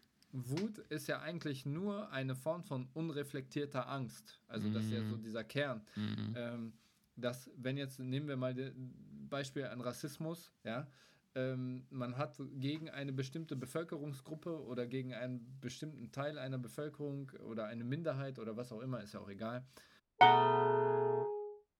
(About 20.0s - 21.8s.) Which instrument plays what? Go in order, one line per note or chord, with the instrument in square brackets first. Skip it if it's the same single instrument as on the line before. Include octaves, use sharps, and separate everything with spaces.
[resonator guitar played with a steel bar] B2 A3 [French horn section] G#4 [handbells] F#5 [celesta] A#5 G7